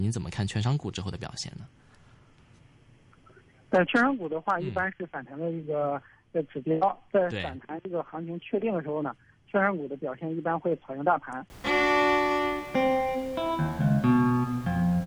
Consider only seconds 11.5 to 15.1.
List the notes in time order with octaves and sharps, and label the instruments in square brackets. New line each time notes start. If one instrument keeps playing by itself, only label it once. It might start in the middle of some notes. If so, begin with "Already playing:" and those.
[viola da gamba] D4 F#4
[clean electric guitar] C4
E4
D#2
C#2
B2
F2